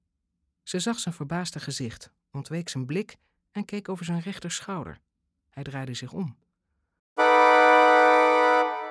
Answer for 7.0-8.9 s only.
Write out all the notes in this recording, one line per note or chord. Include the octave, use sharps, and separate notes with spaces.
D#4 A4 B4 F#5 B5 D6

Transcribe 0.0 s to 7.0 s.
Ze zag zijn verbaasde gezicht, ontweek zijn blik en keek over zijn rechterschouder. Hij draaide zich om.